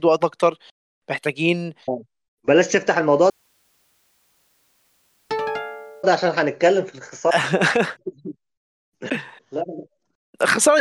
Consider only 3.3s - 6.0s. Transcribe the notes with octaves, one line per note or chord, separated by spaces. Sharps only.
A4
D5
G#5
F5